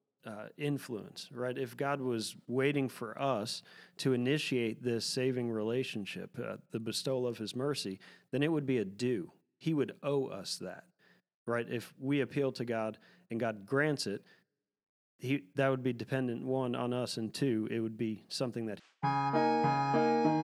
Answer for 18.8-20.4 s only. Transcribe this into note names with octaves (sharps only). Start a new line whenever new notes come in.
C#3 G#5
A#3 D#4 G#5
C#3
A#3 D#4
D#3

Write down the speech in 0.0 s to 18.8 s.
uh, influence, right? If God was waiting for us to initiate this saving relationship, uh, the bestowal of His mercy, then it would be a due. He would owe us that, right? If we appeal to God and God grants it, he that would be dependent one on us, and two, it would be something that